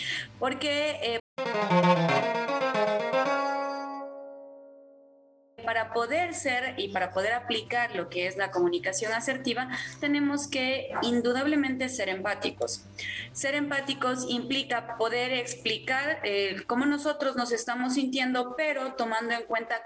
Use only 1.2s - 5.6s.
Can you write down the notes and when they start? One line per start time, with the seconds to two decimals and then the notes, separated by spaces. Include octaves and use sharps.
1.38 C4
1.46 A#3
1.54 G#3
1.62 G3
1.70 F3
1.83 F3
1.96 E3
2.08 C3
2.16 G#3
2.22 A#3
2.34 A#3
2.48 C#4
2.61 C4
2.74 G#3
2.87 G#3
2.99 A#3
3.13 C4
3.25 C#4